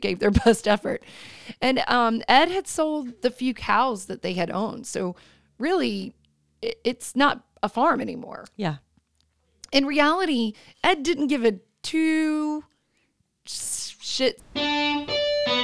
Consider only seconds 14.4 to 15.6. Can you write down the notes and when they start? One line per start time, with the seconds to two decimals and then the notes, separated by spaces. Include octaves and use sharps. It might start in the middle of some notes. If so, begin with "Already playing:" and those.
14.56 D4
15.09 D5
15.47 B3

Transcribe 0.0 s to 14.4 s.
gave their best effort. And um, Ed had sold the few cows that they had owned, so really, it, it's not a farm anymore. Yeah. In reality, Ed didn't give a two shit